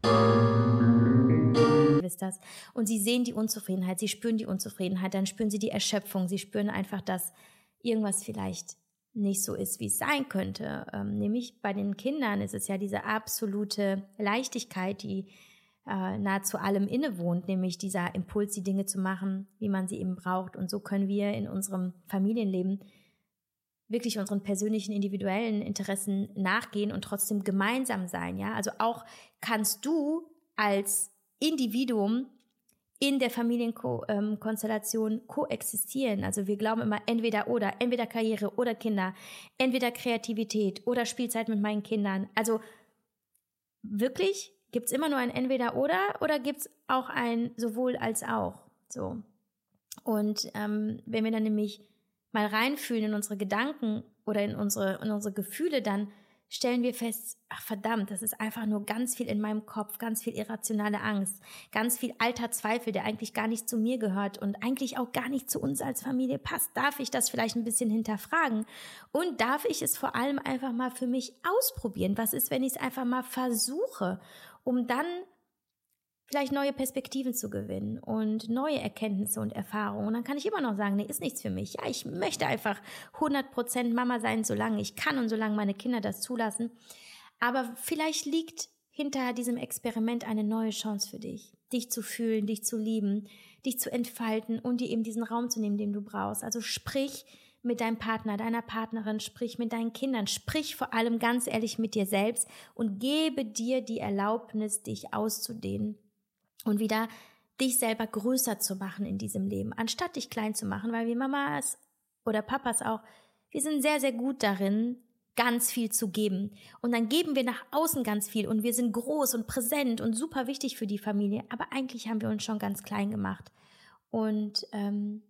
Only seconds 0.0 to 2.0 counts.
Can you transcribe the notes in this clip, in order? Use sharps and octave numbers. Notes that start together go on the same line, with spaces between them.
A2 G3 A#3 C#4 F4 G#4
A#2
B2
A#2
B2
C3
D#3
D3 A#3 D4 G4 A#4
C#3
C#3